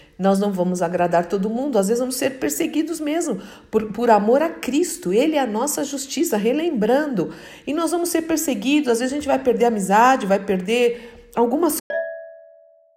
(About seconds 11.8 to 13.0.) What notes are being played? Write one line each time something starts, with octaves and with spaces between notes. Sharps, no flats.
D5 E5